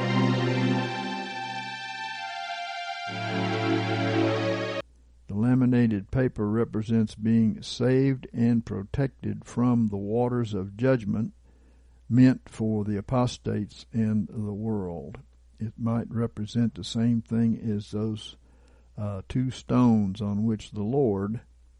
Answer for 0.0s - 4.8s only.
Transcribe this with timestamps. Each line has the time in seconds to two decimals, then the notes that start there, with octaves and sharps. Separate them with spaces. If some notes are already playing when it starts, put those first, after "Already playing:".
Already playing: B2 G3 C4 F4 A#5 C6
0.23 G5 A5
1.17 G5 A5
2.12 F5 G5
3.05 A2 F#3 A3 C#4 E4
3.99 C#5 D#5